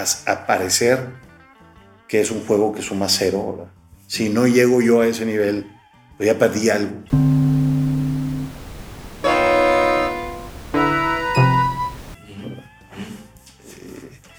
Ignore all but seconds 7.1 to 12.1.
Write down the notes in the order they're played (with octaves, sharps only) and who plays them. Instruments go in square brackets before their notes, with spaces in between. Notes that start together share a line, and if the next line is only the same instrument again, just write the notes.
[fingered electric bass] D3 C4
[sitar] D#3 C#5 [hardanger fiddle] B3 F4 [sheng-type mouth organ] D#4 E6
[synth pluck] D3 [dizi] E4 [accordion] B4 A#5
[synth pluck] C3 F3 D#7 [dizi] B5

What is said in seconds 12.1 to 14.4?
Eh,